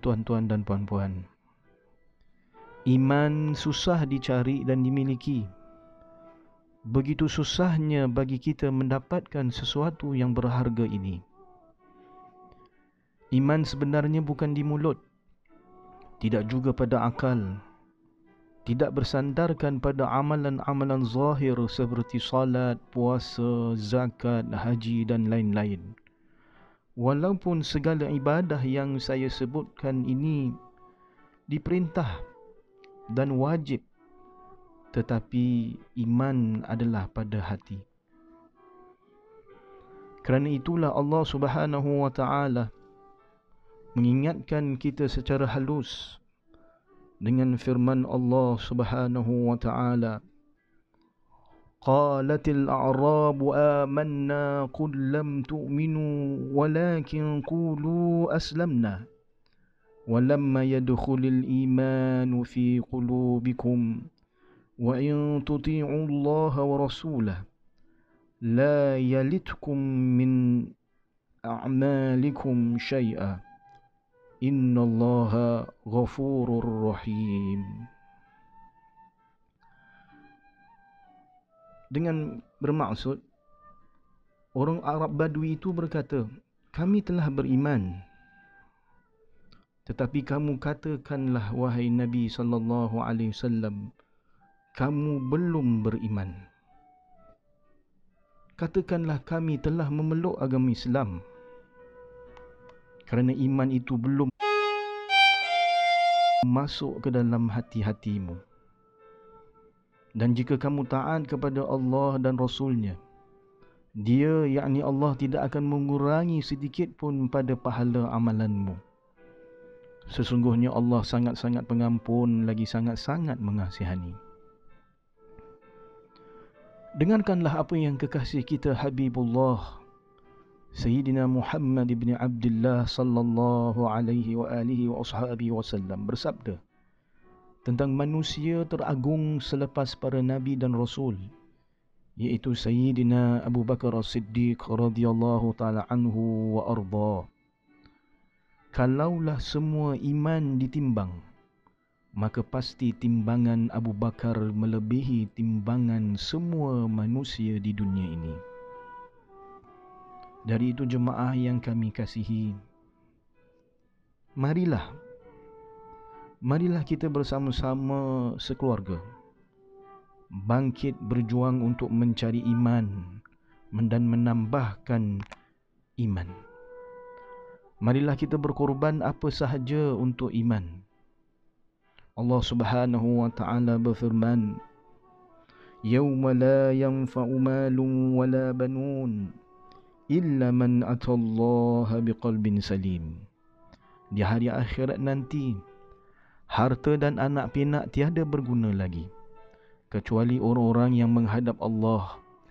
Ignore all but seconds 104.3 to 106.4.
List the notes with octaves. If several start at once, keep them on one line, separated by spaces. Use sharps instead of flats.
G#4
G5
F5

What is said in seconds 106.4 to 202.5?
masuk ke dalam hati-hatimu. Dan jika kamu taat kepada Allah dan Rasulnya, dia yakni Allah tidak akan mengurangi sedikit pun pada pahala amalanmu. Sesungguhnya Allah sangat-sangat pengampun lagi sangat-sangat mengasihani. Dengarkanlah apa yang kekasih kita Habibullah Sayyidina Muhammad ibn Abdullah sallallahu alaihi wa alihi wa ashabihi wasallam bersabda tentang manusia teragung selepas para nabi dan rasul yaitu Sayyidina Abu Bakar As-Siddiq radhiyallahu taala anhu wa arda. Kalaulah semua iman ditimbang maka pasti timbangan Abu Bakar melebihi timbangan semua manusia di dunia ini. Dari itu jemaah yang kami kasihi, marilah marilah kita bersama-sama sekeluarga bangkit berjuang untuk mencari iman dan menambahkan iman. Marilah kita berkorban apa sahaja untuk iman. Allah Subhanahu wa taala berfirman Yawma la yanfa'u malun wala banun illa man atallaha biqalbin salim. Di hari akhirat nanti harta dan anak pinak tiada berguna lagi kecuali orang-orang yang menghadap Allah